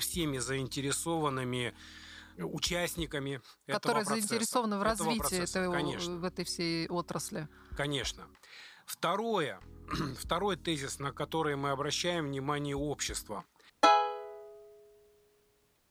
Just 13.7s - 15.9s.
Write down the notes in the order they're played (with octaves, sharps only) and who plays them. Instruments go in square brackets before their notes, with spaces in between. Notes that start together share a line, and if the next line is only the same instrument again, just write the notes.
[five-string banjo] G#4 B4 E5 G#5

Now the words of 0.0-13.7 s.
всеми заинтересованными участниками которые этого заинтересованы в развитии процесса. Этого, Конечно. в этой всей отрасли. Конечно. Второе, второй тезис, на который мы обращаем внимание общества.